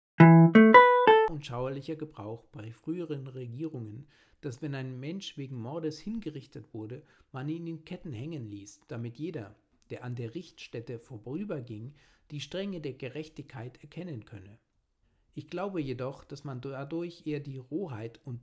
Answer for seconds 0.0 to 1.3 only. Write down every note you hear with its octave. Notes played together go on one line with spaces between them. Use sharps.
E3
A3
B4
A4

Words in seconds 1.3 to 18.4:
und schauerlicher Gebrauch bei früheren Regierungen, dass wenn ein Mensch wegen Mordes hingerichtet wurde, man ihn in Ketten hängen ließ, damit jeder, der an der Richtstätte vorüberging, die Strenge der Gerechtigkeit erkennen könne. Ich glaube jedoch, dass man dadurch eher die Rohheit und